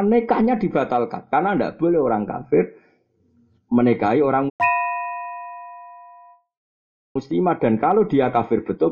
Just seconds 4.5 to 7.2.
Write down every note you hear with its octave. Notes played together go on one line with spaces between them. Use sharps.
F5 B5 A#6 D#7 E7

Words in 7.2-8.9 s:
muslimah. Dan kalau dia kafir betul,